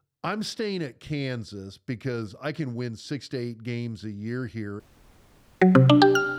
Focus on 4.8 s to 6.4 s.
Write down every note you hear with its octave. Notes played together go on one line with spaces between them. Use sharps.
F#3
C3
D4
G4
F6